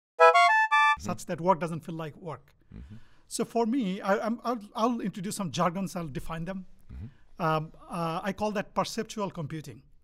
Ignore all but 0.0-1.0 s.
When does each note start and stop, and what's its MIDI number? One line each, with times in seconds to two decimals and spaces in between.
0.20 0.29 71
0.20 0.29 76
0.20 0.29 80
0.34 0.47 77
0.34 0.47 85
0.34 0.47 89
0.49 0.65 81
0.72 0.92 81
0.72 0.92 86